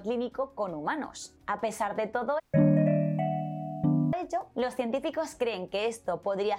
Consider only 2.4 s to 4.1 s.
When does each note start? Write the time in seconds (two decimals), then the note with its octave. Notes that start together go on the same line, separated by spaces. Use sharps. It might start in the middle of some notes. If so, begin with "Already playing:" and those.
2.54 D#3 G3 A#3 D4 C#5 D#5
2.77 D#5
2.86 D5 E5
3.19 E5 F#5
3.83 D#3 F#3 B3 D4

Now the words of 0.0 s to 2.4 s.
clínico con humanos. A pesar de todo